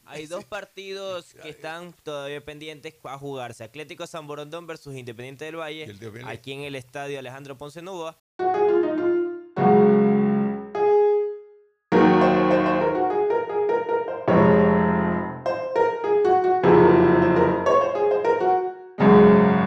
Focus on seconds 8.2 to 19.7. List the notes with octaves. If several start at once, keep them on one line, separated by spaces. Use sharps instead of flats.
F#4
G#4
F4
D#4
F4
C#2 C#3 F#3 F#4
G#4
D#2 D#3 F#3 A#4
C5
C5
C5
A#4
F#4
G#4
A#4
G#4
A#4
A#4
C5
F1 F2 C3 F3 G#3 C#5
C5
A#4
G#4
F#4
F#4
F#1 F2 C3 F#3 G#4
A#4
C5
C5
A#4
C#5
C5
G#4
C5
A#4
F#4
G#1 F#2 C#3 G#3